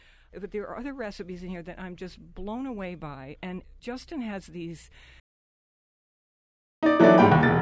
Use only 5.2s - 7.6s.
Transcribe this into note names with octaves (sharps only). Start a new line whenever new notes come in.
D#4 D5
E3 F#3 D4 E4 A4 D5
G#2 G3 G5 B5
D#2
E1 A6